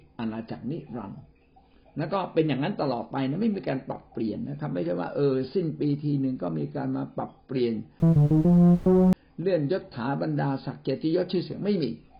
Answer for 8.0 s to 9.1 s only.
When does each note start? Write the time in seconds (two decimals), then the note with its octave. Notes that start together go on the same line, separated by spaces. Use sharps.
8.02 E3
8.16 D3
8.31 D#3
8.45 F3
8.86 F#3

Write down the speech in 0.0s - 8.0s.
อาณาจักรนิรันดร์แล้วก็เป็นอย่างนั้นตลอดไปนะไม่มีการปรับเปลี่ยนนะครับ ไม่ใช่ว่าเออสิ้นปีทีหนึ่งก็มีการมาปรับเปลี่ยน